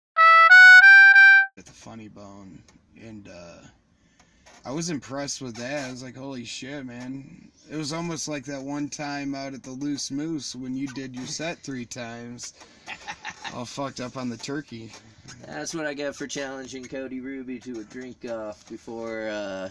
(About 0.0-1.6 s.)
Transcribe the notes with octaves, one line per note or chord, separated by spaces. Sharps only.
E5
F#5
G5
G5